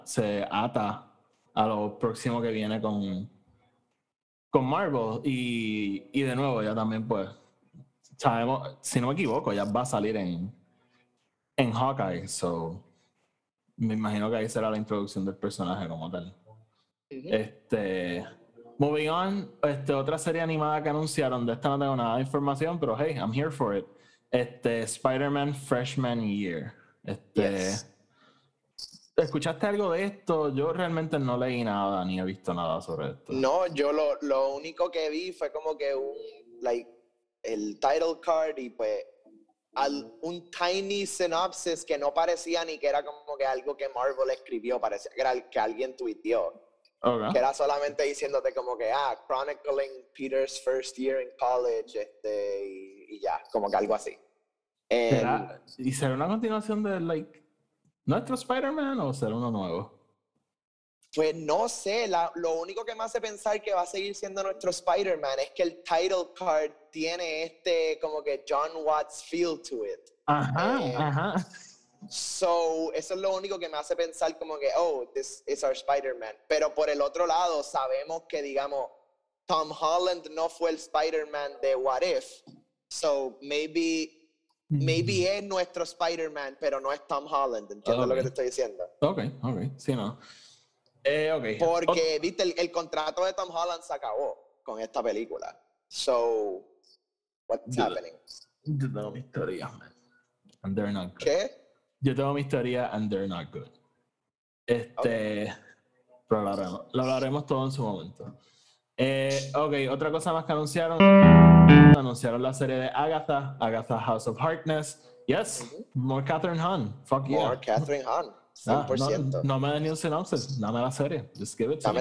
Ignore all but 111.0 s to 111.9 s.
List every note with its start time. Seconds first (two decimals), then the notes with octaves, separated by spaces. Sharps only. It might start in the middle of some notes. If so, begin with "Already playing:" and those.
Already playing: G3
111.22 E2
111.69 D3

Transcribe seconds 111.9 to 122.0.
Anunciaron la serie de Agatha, Agatha House of Harkness. Yes, more Catherine Hahn. Fuck yeah. More Catherine Hahn. Ah, 100%. no, no me des ni un synopsis, dame la serie. Just give it to Dame me.